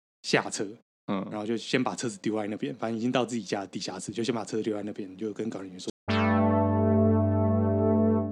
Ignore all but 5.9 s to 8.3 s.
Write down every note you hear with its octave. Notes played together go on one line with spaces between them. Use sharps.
G2 A3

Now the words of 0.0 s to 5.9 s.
下车。”嗯，然后就先把车子丢在那边，反正已经到自己家的地下室，就先把车子丢在那边，就跟管理员说。